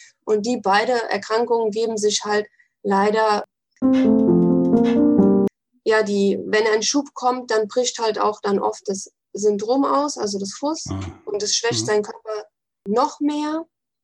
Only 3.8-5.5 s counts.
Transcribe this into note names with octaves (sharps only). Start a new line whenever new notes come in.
C4
A3
F3
C4
A#3
D4
G3